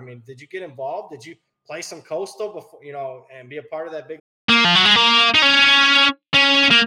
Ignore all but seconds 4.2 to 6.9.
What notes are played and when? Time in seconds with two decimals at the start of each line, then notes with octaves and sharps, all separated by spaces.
4.50 A#3
4.65 F3
4.76 F#3
4.85 G#3
4.96 A#3
5.35 D#4
5.42 C#4
6.34 C#4
6.71 A#3